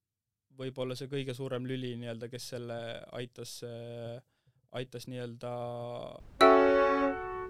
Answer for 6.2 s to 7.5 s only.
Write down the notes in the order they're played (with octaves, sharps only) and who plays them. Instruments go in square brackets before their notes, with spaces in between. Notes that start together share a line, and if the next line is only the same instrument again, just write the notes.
[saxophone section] C#4 [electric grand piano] F#4 A4 [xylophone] E5 G5 E6